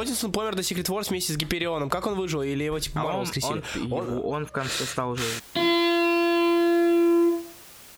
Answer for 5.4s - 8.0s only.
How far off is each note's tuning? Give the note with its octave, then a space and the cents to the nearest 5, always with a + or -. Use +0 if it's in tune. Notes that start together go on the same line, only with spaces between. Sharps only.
F4 -40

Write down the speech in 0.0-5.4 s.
Одинсон помер до Secret Wars вместе с Гиперионом. Как он выжил? Или его типа А Марвел он, воскресили? он, Он- он в конце стал уже,